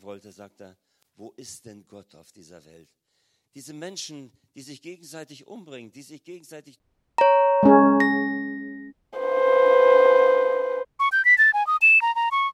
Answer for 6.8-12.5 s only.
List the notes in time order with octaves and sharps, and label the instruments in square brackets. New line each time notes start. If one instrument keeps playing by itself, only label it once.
[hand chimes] C#5 A#5
[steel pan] G#3 C#4
[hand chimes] A#6
[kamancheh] B4 C5
[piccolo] C#6
G6
B6
A6
G#5
D#6
E7
A#5
A#5
C#6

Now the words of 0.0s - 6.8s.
wollte, sagt er, wo ist denn Gott auf dieser Welt? Diese Menschen, die sich gegenseitig umbringen, die sich gegenseitig